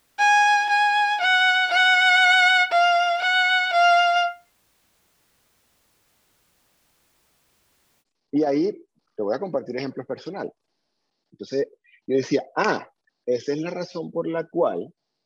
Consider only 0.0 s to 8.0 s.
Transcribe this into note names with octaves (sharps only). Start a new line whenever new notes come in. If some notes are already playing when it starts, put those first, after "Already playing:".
G#5
G#5
F#5
F#5
F5
F#5
F5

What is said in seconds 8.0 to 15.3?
Y ahí te voy a compartir ejemplos personales. Entonces, yo decía, ah, esa es la razón por la cual